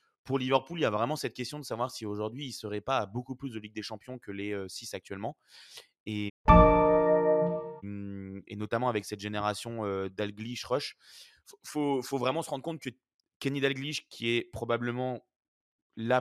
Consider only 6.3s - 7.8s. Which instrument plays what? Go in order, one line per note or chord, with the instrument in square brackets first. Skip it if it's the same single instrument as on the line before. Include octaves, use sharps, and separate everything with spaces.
[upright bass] D3 F3 [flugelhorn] A#4 [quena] D#5 [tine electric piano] A5 D6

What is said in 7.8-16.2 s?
mmh, et notamment avec cette génération euh, Dalglish Rush. Faut, faut, vraiment se rendre compte que Kenny Dalglish, qui est probablement la